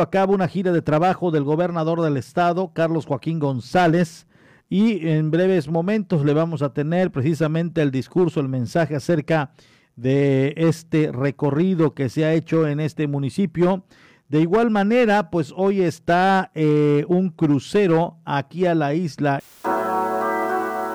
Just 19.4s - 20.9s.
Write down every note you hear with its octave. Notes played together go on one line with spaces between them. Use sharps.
A2 F#3 B3 E4
F#4
G4
E4
F#4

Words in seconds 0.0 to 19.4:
a cabo una gira de trabajo del gobernador del estado, Carlos Joaquín González, y en breves momentos le vamos a tener precisamente el discurso, el mensaje acerca de este recorrido que se ha hecho en este municipio de igual manera, pues hoy está eh, un crucero aquí a la isla,